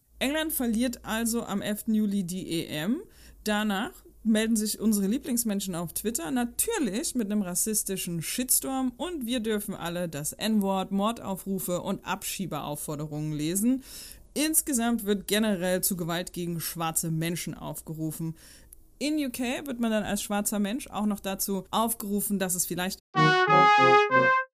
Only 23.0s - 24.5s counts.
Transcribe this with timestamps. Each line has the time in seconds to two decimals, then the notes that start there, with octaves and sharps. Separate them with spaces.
23.15 D#3 F#3 A#3 F#4
23.47 D#3 F#3 C4 G#4
23.79 C3 F3 C4
24.10 C3 F#3 A#3 C5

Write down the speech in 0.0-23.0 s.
England verliert also am 11. Juli die EM. Danach melden sich unsere Lieblingsmenschen auf Twitter natürlich mit einem rassistischen Shitstorm und wir dürfen alle das N-Wort, Mordaufrufe und Abschieberaufforderungen lesen. Insgesamt wird generell zu Gewalt gegen schwarze Menschen aufgerufen. In UK wird man dann als schwarzer Mensch auch noch dazu aufgerufen, dass es vielleicht